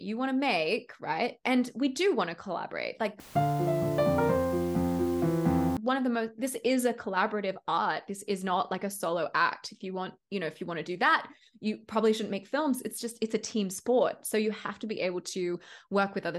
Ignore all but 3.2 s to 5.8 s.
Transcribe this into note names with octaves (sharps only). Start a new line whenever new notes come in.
D3 F5
F3
E5
D3
D5
F2
A#4
F2 C5
F3
F2
F3
E3
F2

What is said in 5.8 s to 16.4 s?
one of the most this is a collaborative art. This is not like a solo act. If you want you know if you want to do that you probably shouldn't make films. It's just it's a team sport. So you have to be able to work with other